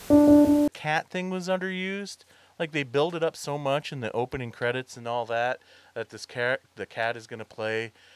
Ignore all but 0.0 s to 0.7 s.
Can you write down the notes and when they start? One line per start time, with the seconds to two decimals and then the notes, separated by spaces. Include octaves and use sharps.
0.10 D4
0.27 D4
0.45 D4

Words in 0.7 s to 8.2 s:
cat thing was underused. Like they build it up so much in the opening credits and all that that this cat the cat is going to play